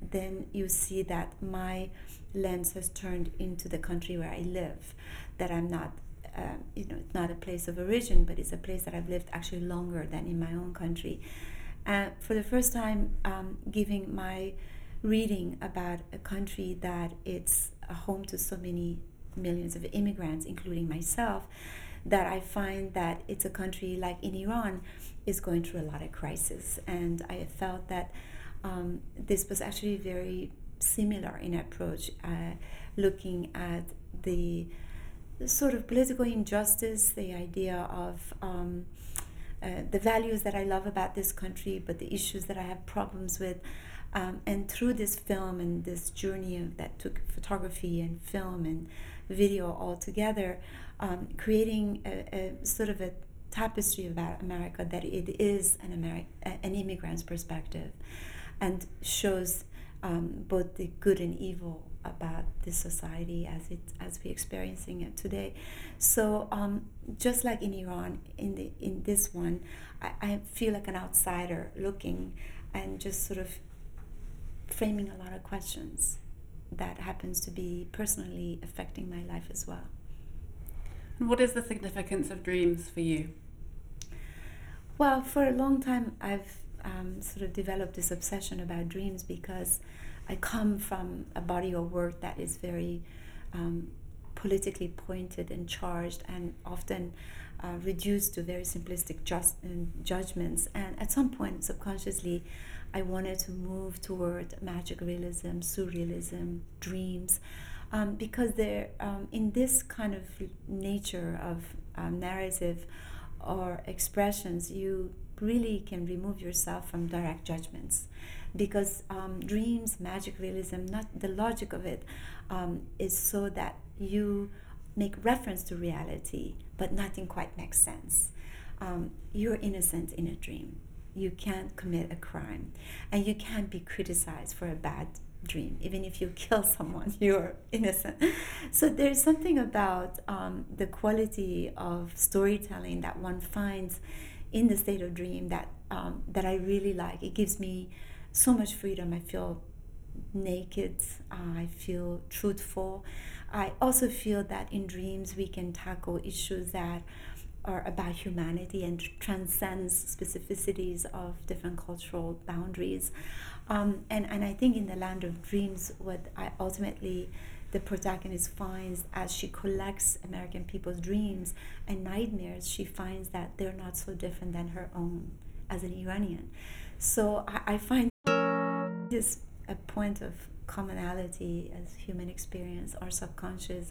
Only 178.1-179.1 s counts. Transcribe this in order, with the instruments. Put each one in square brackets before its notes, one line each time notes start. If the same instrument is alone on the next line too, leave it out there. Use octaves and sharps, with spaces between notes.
[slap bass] F3 A3 [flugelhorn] C#4 [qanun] A#4 [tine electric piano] C#5 E6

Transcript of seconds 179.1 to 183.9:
this a point of commonality as human experience, our subconscious,